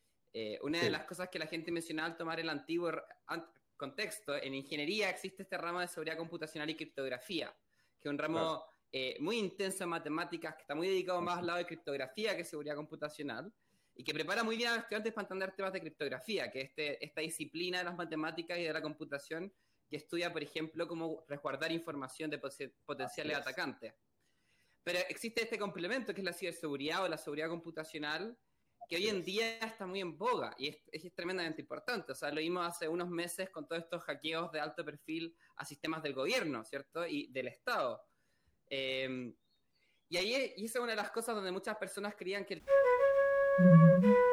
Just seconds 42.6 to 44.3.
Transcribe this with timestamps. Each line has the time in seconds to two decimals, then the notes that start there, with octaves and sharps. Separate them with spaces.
42.68 C#5
42.83 B4
42.98 C#5
43.13 C#5
43.58 F#3
43.69 E3
43.79 E3
43.91 F#3
44.01 G#3 B4